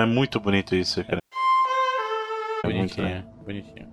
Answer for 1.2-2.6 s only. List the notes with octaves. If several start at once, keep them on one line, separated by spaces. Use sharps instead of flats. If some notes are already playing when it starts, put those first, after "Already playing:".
C6
C5
A4